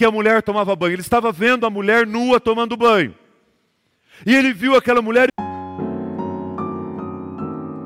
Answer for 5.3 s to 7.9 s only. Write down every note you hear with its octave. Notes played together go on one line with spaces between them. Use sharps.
F#2 G#5
D#3 F#3 A3 C4
F#2 A#5
D#3 F#3 A3 C4 D6
F#2 D#6
D#3 F#3 A3 C4 E6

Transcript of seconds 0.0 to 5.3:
a mulher tomava banho. Ele estava vendo a mulher nua tomando banho. E ele viu aquela mulher